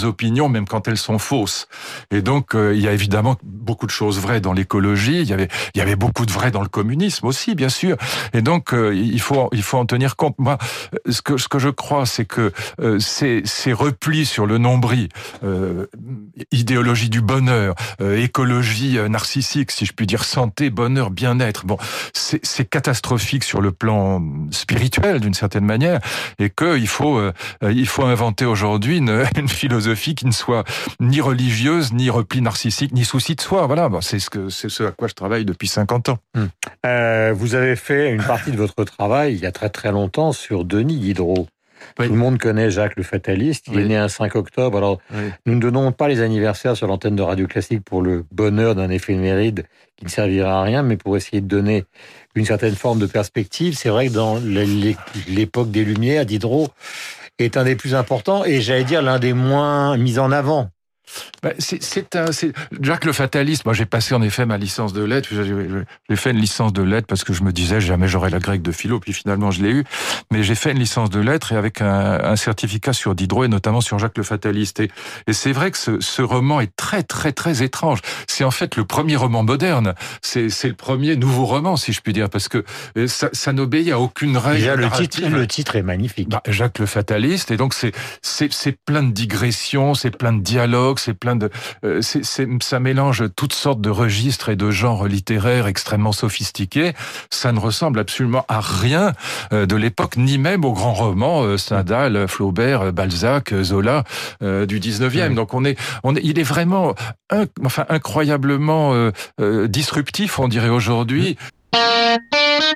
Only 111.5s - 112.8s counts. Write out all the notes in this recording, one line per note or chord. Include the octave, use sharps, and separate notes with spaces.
A#3
D4
D#4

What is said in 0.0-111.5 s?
opinions, même quand elles sont fausses. Et donc, euh, il y a évidemment beaucoup de choses vraies dans l'écologie. Il y avait, il y avait beaucoup de vrai dans le communisme aussi, bien sûr. Et donc, euh, il faut, il faut en tenir compte. Moi, ce que que je crois, c'est que euh, ces, replis sur le nombril, euh, idéologie du bonheur, euh, écologie narcissique, si je puis dire, santé, bonheur, bien-être, bon, c'est catastrophique sur le plan spirituel d'une certaine manière, et qu'il faut il faut inventer aujourd'hui une, philosophie qui ne soit ni religieuse, ni repli narcissique, ni souci de soi. Voilà, c'est ce que à quoi je travaille depuis 50 ans. Hum. vous avez fait une partie de votre travail il y a très très longtemps sur Denis Diderot. Tout le monde connaît Jacques le Fataliste. Il est né un 5 octobre. Alors, nous ne donnons pas les anniversaires sur l'antenne de Radio Classique pour le bonheur d'un éphéméride qui ne servira à rien, mais pour essayer de donner une certaine forme de perspective. C'est vrai que dans l'époque des Lumières, Diderot est un des plus importants et j'allais dire l'un des moins mis en avant. Bah, c'est un, Jacques le fataliste. Moi, j'ai passé en effet ma licence de lettres. J'ai fait une licence de lettres parce que je me disais jamais j'aurais la grecque de philo. Puis finalement, je l'ai eu. Mais j'ai fait une licence de lettres et avec un, un, certificat sur Diderot et notamment sur Jacques le fataliste. Et, et c'est vrai que ce, ce, roman est très très très étrange. C'est en fait le premier roman moderne. C'est le premier nouveau roman, si je puis dire, parce que euh, ça, ça n'obéit à aucune règle. Déjà, le titre, le titre est magnifique. Bah, Jacques le fataliste. Et donc c'est c'est plein de digressions, c'est plein de dialogues c'est plein de, euh, c'est, ça mélange toutes sortes de registres et de genres littéraires extrêmement sophistiqués. Ça ne ressemble absolument à rien euh, de l'époque, ni même aux grands romans euh, Stendhal, Flaubert, Balzac, Zola du 19e. Donc on est, on est, il est vraiment, enfin incroyablement disruptif, on dirait aujourd'hui.